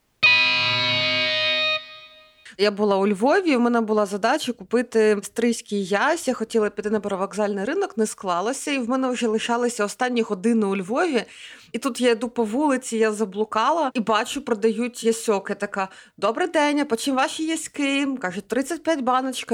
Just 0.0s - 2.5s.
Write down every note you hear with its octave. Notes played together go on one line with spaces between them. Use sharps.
D#5 B5 D#7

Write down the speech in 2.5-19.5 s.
Я була у Львові. і в мене була задача купити стрийський ясь. Я хотіла піти на первокзальний ринок, не склалося, і в мене вже лишалися останні години у Львові. І тут я йду по вулиці, я заблукала і бачу, продають ясьок. Я така: добрий день, а по чим ваші яськи? Кажуть, 35 баночка.